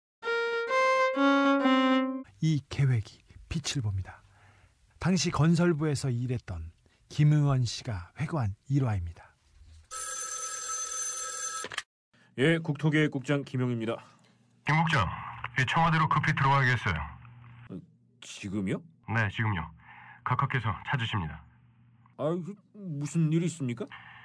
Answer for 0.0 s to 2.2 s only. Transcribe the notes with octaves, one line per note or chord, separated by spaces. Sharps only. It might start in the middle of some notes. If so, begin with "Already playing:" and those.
A#4
C5
C#4
C4